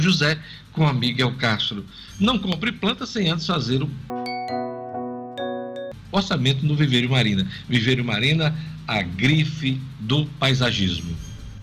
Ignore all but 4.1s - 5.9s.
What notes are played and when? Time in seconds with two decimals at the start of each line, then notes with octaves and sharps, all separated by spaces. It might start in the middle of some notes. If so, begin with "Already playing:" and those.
Already playing: B2 B3 F#4
4.26 F#5
4.48 B2 B3 F#4 E5
4.93 B2 B3 F#4
5.38 B2 B3 F#4 C#5
5.76 C#5